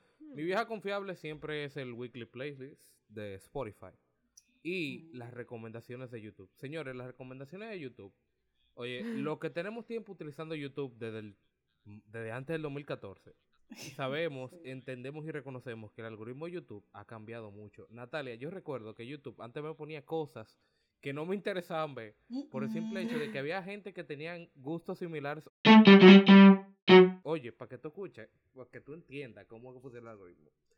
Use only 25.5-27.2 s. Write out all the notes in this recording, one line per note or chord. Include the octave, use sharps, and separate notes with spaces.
A3
G3
F#3
G3
G3
F#3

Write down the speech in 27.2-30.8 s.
Oye, para que tú escuches, para que tú entiendas cómo funciona el algoritmo.